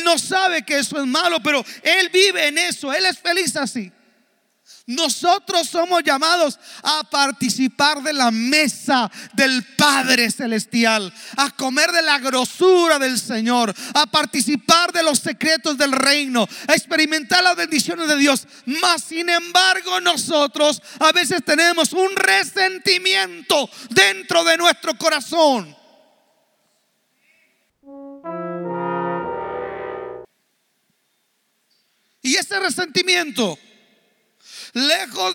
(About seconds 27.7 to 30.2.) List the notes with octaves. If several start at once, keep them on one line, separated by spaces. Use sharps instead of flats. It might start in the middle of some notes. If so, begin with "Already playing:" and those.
C#4
F3 E4
C#3 A#4
B1 E2 G3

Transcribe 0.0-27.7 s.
no sabe que eso es malo, pero él vive en eso. Él es feliz así. Nosotros somos llamados a participar de la mesa del Padre Celestial, a comer de la grosura del Señor, a participar de los secretos del reino, a experimentar las bendiciones de Dios. Mas, sin embargo, nosotros a veces tenemos un resentimiento dentro de nuestro corazón.